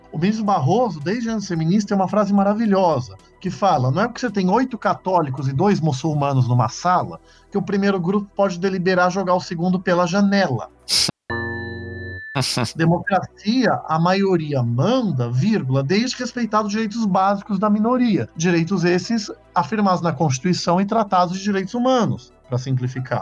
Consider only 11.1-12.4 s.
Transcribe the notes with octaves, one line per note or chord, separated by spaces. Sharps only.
F#2 A#2 A6